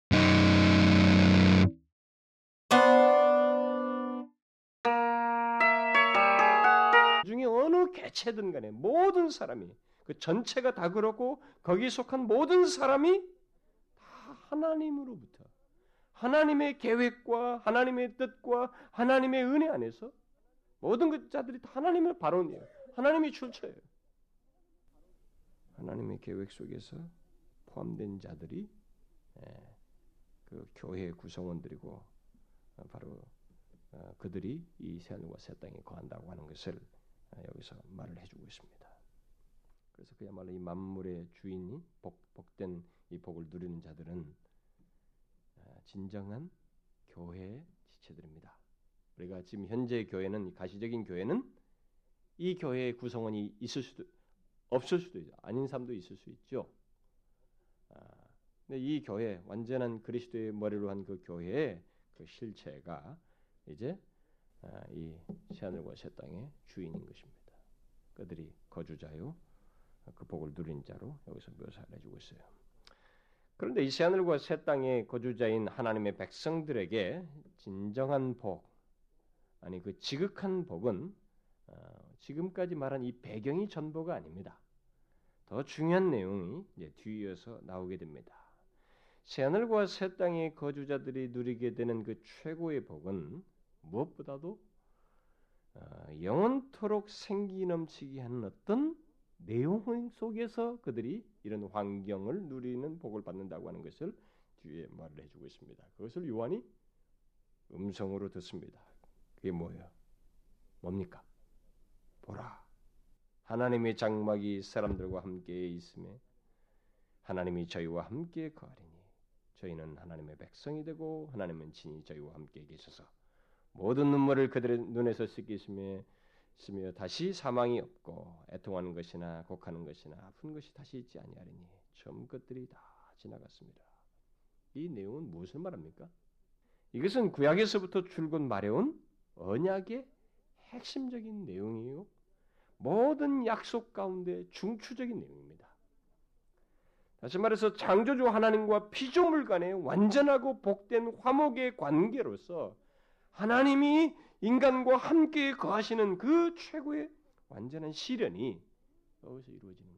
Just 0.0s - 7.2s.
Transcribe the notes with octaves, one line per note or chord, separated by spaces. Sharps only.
F#2 D#4
B3 D4 C5
A#3
E5
C#5
G3
G#4
F#5
A#4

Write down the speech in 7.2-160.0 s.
중에 어느 개체든 간에 모든 사람이 그 전체가 다 그렇고 거기에 속한 모든 사람이 다 하나님으로부터 하나님의 계획과 하나님의 뜻과 하나님의 은혜 안에서 모든 그 자들이 하나님의 발언이에요. 하나님이 출처예요. 하나님의 계획 속에서 포함된 자들이 예, 그 교회 구성원들이고 어, 바로 어, 그들이 이 새하늘과 새 땅에 거한다고 하는 것을 어, 여기서 말을 해주고 있습니다. 그래서 그야말로 이 만물의 주인이 복, 복된 이 복을 누리는 자들은 진정한 교회의 지체들입니다. 우리가 지금 현재 교회는 가시적인 교회는 이 교회의 구성원이 있을 수도 없을 수도 있죠. 아닌 사람도 있을 수 있죠. 아, 근데 이 교회 완전한 그리스도의 머리로 한그 교회의 그 실체가 이제 아, 이 새하늘과 새 땅의 주인인 것입니다. 그들이 거주자요, 그 복을 누린 자로 여기서 묘사를 해주고 있어요. 그런데 이 새하늘과 새 땅의 거주자인 하나님의 백성들에게 진정한 복, 아니 그 지극한 복은 어, 지금까지 말한 이 배경이 전부가 아닙니다. 더 중요한 내용이 이제 뒤이어서 나오게 됩니다. 새하늘과 새 땅의 거주자들이 누리게 되는 그 최고의 복은 무엇보다도 어, 영원토록 생기 넘치게 하는 어떤 내용 속에서 그들이 이런 환경을 누리는 복을 받는다고 하는 것을 뒤에 말을 해주고 있습니다. 그것을 요한이 음성으로 듣습니다. 그게 뭐예요? 뭡니까? 보라. 하나님의 장막이 사람들과 함께 있음에 하나님이 저희와 함께 거하리니 저희는 하나님의 백성이 되고 하나님은 친히 저희와 함께 계셔서 모든 눈물을 그들의 눈에서 씻기시며 다시 사망이 없고 애통하는 것이나 곡하는 것이나 아픈 것이 다시 있지 아니하리니 전 것들이 다 지나갔습니다. 이 내용은 무엇을 말합니까? 이것은 구약에서부터 줄곧 말해온 언약의 핵심적인 내용이요. 모든 약속 가운데 중추적인 내용입니다. 다시 말해서 창조주 하나님과 피조물 간의 완전하고 복된 화목의 관계로서 하나님이 인간과 함께 거하시는 그 최고의 완전한 시련이 여기서 이루어지는